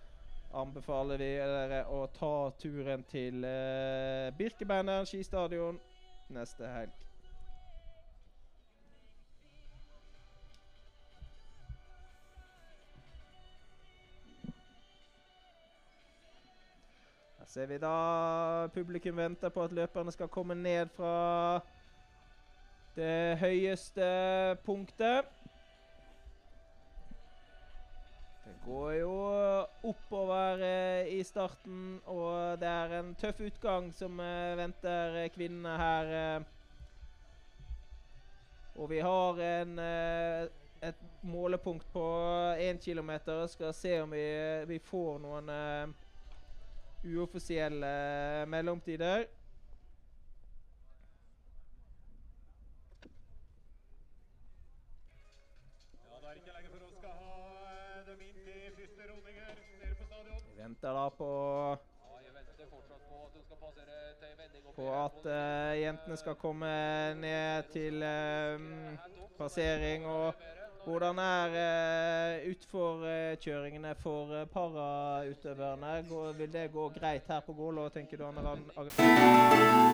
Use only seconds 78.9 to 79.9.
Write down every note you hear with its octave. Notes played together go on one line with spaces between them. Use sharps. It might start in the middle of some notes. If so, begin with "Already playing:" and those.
A3 B3 E4
B2 D4 F#4
A3
A3 E4 A4
B2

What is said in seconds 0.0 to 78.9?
anbefaler vi dere å ta turen til uh, Birkebeineren skistadion neste helg. Her ser vi da publikum venter på at løperne skal komme ned fra det høyeste punktet. Det går jo oppover eh, i starten, og det er en tøff utgang som eh, venter kvinnene her. eh. Og vi har en, et målepunkt på en kilometer og Skal se om vi, vi får noen uoffisielle mellomtider. Venter da på, Ja, jeg venter fortsatt på at de skal passere til vending. på at eh, jentene skal komme ned til um, passering. Og hvordan er uh, utforkjøringene for uh, parautøverne? Vil det gå greit her på Gålå, tenker du, Anne,